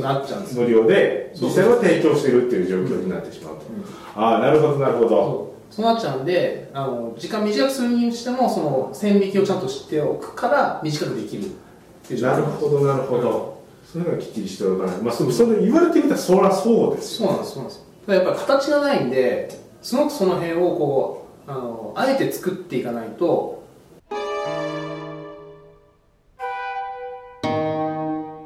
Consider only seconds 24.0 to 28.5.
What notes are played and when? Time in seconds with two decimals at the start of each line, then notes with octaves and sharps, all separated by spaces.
24.11 E4 G#4 D5
24.45 D#3
26.40 B4 G5
27.43 D#3